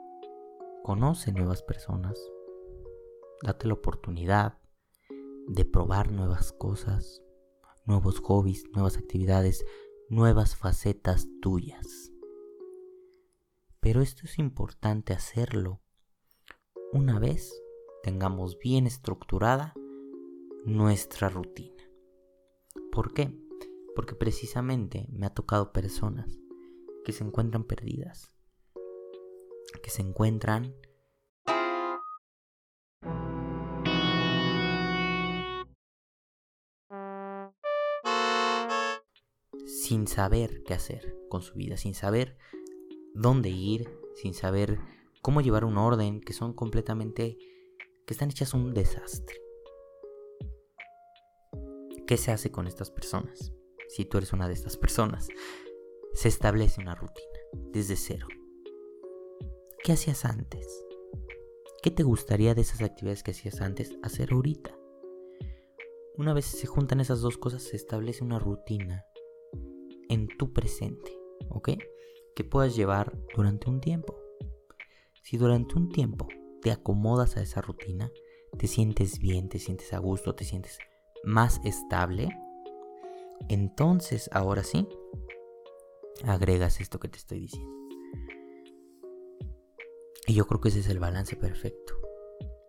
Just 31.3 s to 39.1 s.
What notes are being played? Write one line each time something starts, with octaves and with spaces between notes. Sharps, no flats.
C4 E4 F4 G#4 D#6
B1 C3 E3
F3 D#4 F#4
G3
D5
A#3 F#4 A4 C5
A4 C#5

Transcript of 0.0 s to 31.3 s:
Conoce nuevas personas. Date la oportunidad de probar nuevas cosas, nuevos hobbies, nuevas actividades, nuevas facetas tuyas. Pero esto es importante hacerlo una vez tengamos bien estructurada nuestra rutina. ¿Por qué? Porque precisamente me ha tocado personas que se encuentran perdidas, que se encuentran